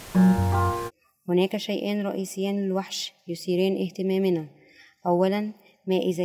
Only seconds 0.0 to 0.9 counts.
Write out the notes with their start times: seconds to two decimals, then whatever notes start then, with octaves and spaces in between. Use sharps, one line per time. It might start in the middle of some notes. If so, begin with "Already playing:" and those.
0.15 A#2 F#3
0.38 F#2
0.52 F4 G4